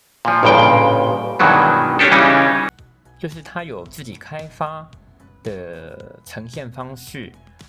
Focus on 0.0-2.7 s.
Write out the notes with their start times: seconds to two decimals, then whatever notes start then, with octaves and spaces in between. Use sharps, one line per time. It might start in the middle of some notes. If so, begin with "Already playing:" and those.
0.25 A#2 F3
0.43 A1 G2 A#2 C#3 G5
1.39 G2 B2 D#3 E3 F#3 G#3
1.99 C#4 D4 G4 A4
2.12 C#3 E3 G3 C#4 D#4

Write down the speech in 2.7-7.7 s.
就是它有自己开发的呈现方式，